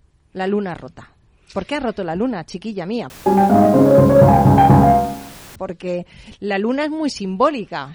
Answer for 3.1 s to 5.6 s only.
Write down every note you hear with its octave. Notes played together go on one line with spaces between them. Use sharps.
G3 G#5
G5
G#2 F5
D#5
C#3 C5
C#5
C#2 C5
C#5
C#2 F5
G#5
G5
C#2 G#5
G5
C#2 G#5
F5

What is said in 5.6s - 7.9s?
Porque la luna es muy simbólica.